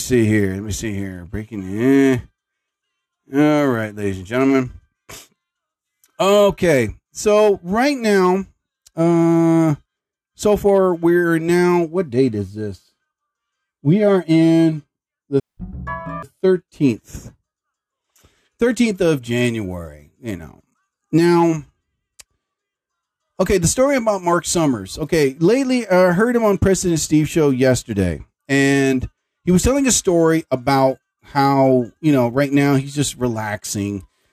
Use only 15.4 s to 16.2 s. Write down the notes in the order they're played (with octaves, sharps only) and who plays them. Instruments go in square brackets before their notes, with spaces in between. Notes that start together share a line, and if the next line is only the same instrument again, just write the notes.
[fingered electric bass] G1 F3 F#3
C#2 C3 F3
[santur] C#5 E5 B5
[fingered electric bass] E3 C#4 [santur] D5 D#5